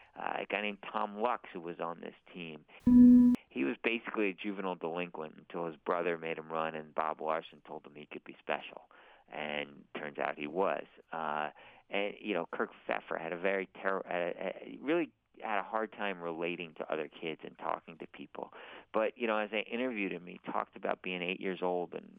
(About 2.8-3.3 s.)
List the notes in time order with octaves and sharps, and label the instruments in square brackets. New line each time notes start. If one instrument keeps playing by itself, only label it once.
[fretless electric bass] B3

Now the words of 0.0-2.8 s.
Uh, a guy named Tom Lux, who was on this team,